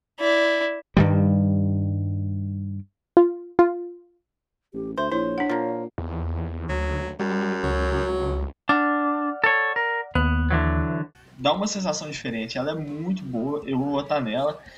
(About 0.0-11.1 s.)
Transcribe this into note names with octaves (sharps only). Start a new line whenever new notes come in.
E4 D5
G2 D#3 G3
F4
F4
A1 G4
D2 C5 E5
A#1 E4 C5 C#5
D4 F#5
A#2 F3 A#3
E2
D2 F#3
F#2 G3
C#2 F#3
D4 D5 F#5 F6
A4 C#5
A#4
D#2 B3 F#6
D3 E3 F#3